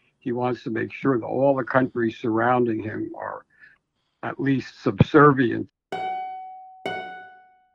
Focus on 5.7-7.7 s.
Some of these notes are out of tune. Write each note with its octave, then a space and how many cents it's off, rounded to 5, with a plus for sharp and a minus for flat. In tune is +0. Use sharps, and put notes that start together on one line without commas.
F#5 +25
F#5 +5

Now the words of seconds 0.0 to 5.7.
he wants to make sure that all the countries surrounding him are at least subservient